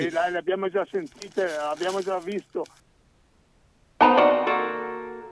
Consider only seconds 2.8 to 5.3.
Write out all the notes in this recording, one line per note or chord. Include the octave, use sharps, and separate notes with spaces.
B3 D#4 B4 C5 A5 A#5
D#3 C4 F#4 D5 F#5
A#3 F#4 A4